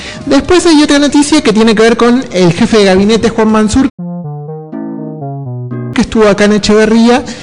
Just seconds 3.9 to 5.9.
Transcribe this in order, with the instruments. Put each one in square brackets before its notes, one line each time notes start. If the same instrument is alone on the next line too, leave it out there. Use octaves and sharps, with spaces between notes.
[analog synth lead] F3
D3
D#3
[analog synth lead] E3 [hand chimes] A3 C#4 E4
[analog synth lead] D#3
C#3
B2
[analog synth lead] B2 [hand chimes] A#3 D4 F#4